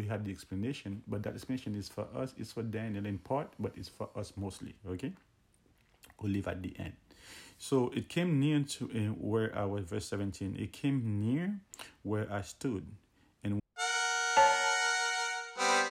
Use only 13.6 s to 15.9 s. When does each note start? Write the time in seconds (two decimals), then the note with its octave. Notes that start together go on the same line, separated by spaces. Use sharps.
13.79 A#4 F#5
14.37 C#5 A5
15.58 G3 B3 C4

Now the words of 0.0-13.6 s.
he had the explanation, but that explanation is for us, it's for Daniel in part, but it's for us mostly, okay? We'll leave at the end. So it came near to uh, where I was, verse 17. It came near where I stood. And